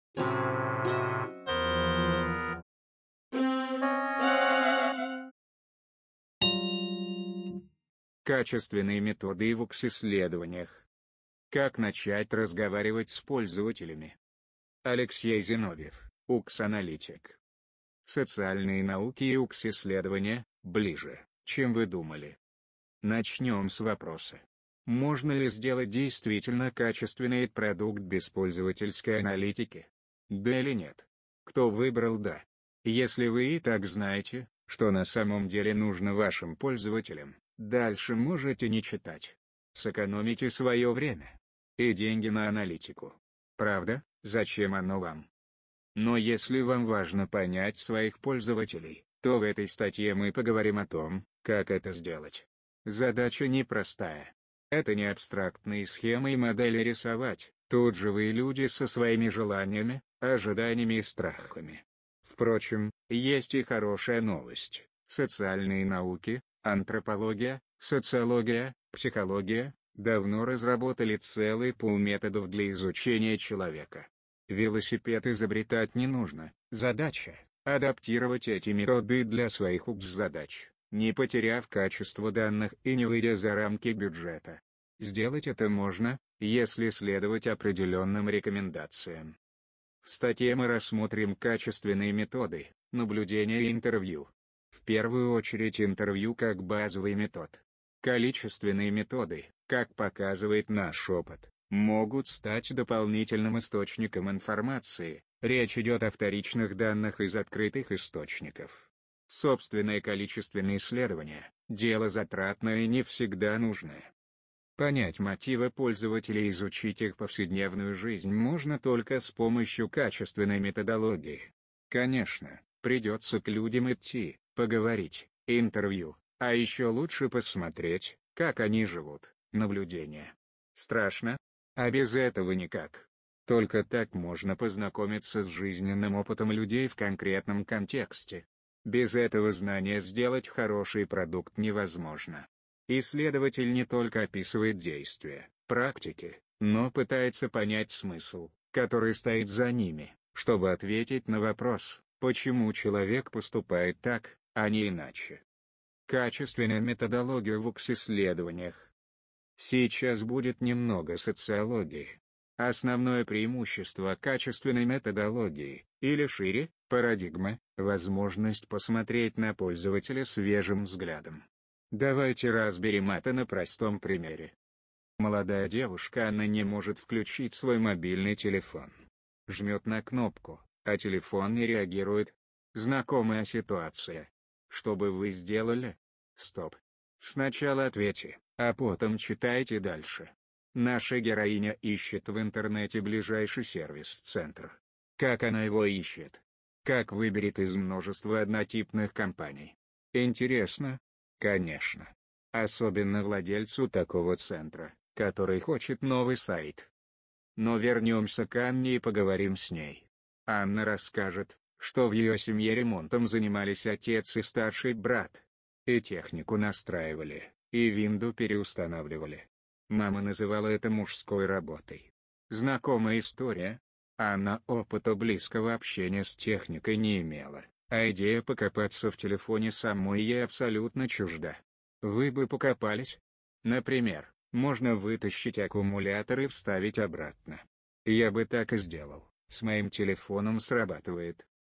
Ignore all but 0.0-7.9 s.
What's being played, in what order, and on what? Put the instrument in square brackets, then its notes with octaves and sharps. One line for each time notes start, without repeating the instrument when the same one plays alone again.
[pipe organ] A2 C3 [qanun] F#3 C4 C#4
[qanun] F#4 D#5 E5
[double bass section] E2 F3 [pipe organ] B3 A#4 [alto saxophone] C5
[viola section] C4
[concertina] C#4 C#5 D#5
[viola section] C4 F5 F#5
[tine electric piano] F#3 G3 F4 [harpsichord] A#5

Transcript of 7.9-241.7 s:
Качественные методы в исследованиях. Как начать разговаривать с пользователями? Алексей Зиновьев, УКС-аналитик. Социальные науки и УКС-исследования, ближе, чем вы думали. Начнем с вопроса. Можно ли сделать действительно качественный продукт без пользовательской аналитики? Да или нет? Кто выбрал «да»? Если вы и так знаете, что на самом деле нужно вашим пользователям, дальше можете не читать. Сэкономите свое время и деньги на аналитику. Правда, зачем оно вам? Но если вам важно понять своих пользователей, то в этой статье мы поговорим о том, как это сделать. Задача непростая. Это не абстрактные схемы и модели рисовать, тут живые люди со своими желаниями, ожиданиями и страхами. Впрочем, есть и хорошая новость. Социальные науки, антропология, социология, психология, давно разработали целый пул методов для изучения человека. Велосипед изобретать не нужно, задача– адаптировать эти методы для своих УКС-задач, не потеряв качество данных и не выйдя за рамки бюджета. Сделать это можно, если следовать определенным рекомендациям. В статье мы рассмотрим качественные методы, наблюдения и интервью. В первую очередь интервью как базовый метод. Количественные методы, как показывает наш опыт, могут стать дополнительным источником информации, речь идет о вторичных данных из открытых источников. Собственное количественное исследование– дело затратное и не всегда нужное. Понять мотивы пользователей и изучить их повседневную жизнь можно только с помощью качественной методологии. Конечно, придется к людям идти, поговорить, интервью, а еще лучше посмотреть, как они живут, наблюдение. Страшно? А без этого никак. Только так можно познакомиться с жизненным опытом людей в конкретном контексте. Без этого знания сделать хороший продукт невозможно. Исследователь не только описывает действия, практики, но пытается понять смысл, который стоит за ними, чтобы ответить на вопрос, почему человек поступает так, а не иначе. Качественная методология в УКС-исследованиях. Сейчас будет немного социологии. Основное преимущество качественной методологии, или шире, парадигма, возможность посмотреть на пользователя свежим взглядом. Давайте разберем это на простом примере. Молодая девушка Анна не может включить свой мобильный телефон. Жмет на кнопку, а телефон не реагирует. Знакомая ситуация. Что бы вы сделали? Стоп. Сначала ответьте, а потом читайте дальше. Наша героиня ищет в интернете ближайший сервис-центр. Как она его ищет? Как выберет из множества однотипных компаний? Интересно, Конечно. Особенно владельцу такого центра, который хочет новый сайт. Но вернемся к Анне и поговорим с ней. Анна расскажет, что в ее семье ремонтом занимались отец и старший брат. И технику настраивали, и винду переустанавливали. Мама называла это мужской работой. Знакомая история? Анна опыта близкого общения с техникой не имела. А идея покопаться в телефоне самой ей абсолютно чужда. Вы бы покопались? Например, можно вытащить аккумулятор и вставить обратно. Я бы так и сделал, с моим телефоном срабатывает.